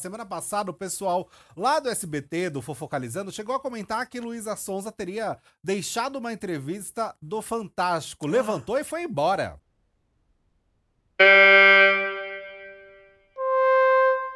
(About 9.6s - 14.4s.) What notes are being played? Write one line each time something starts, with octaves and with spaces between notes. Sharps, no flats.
G3
C5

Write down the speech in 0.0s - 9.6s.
Semana passada, o pessoal lá do SBT, do Fofocalizando, chegou a comentar que Luísa Sonza teria deixado uma entrevista do Fantástico, levantou e foi embora.